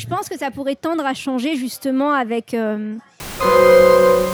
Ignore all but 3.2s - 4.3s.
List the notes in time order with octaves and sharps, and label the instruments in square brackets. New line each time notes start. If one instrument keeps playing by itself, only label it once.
[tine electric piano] F#3 B4 D#6 [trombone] C5 [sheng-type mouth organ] C6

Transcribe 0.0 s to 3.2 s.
je pense que ça pourrait tendre à changer justement avec euh,